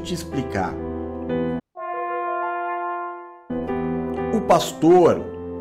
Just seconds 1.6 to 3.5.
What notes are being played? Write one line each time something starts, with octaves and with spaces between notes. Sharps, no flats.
F4 E5
B4
B4
E5
A5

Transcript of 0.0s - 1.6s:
te explicar.